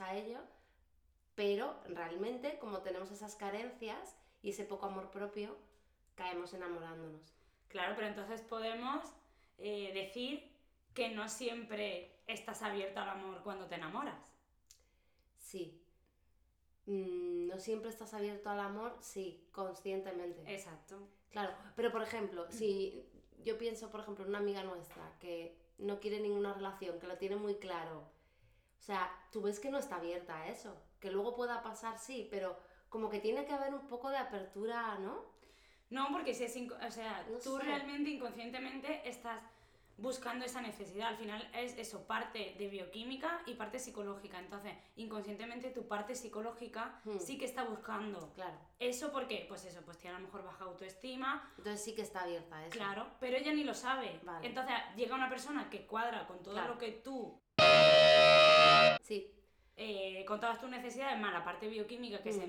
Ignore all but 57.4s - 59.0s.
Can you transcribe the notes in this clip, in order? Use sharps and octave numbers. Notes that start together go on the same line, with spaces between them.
D#5 F5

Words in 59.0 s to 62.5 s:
Sí. Eh, con todas tus necesidades, más la parte bioquímica que se hmm.